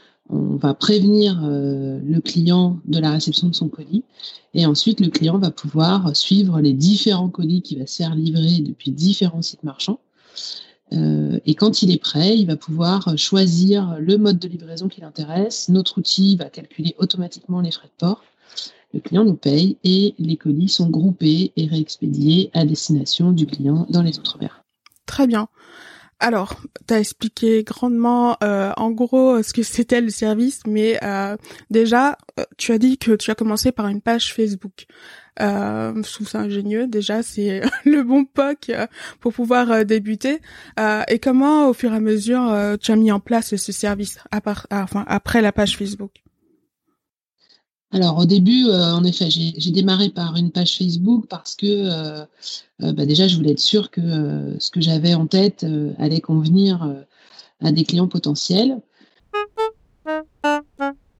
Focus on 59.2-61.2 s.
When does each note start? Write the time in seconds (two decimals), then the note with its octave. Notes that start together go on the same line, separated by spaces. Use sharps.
59.34 G#4
59.59 A4
60.07 D#4
60.45 D4
60.81 C#4